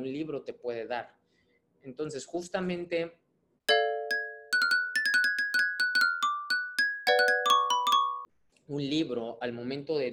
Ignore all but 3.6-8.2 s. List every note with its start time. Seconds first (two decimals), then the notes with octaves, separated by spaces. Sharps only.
3.69 A4 D5 F5 G#6
4.11 G#6
4.53 F#6
4.62 F6
4.71 F#6
4.96 A6
5.06 G#6
5.14 F#6
5.24 G#6
5.39 G#6
5.54 F#6
5.59 G#6
5.80 F#6
5.95 F#6
6.01 F6
6.23 D6
6.50 F#6
6.79 G#6
7.07 B4 D5 F#5 G#6
7.19 F#6
7.28 G#6
7.46 D6
7.50 C#6
7.70 B5
7.87 D6
7.92 C#6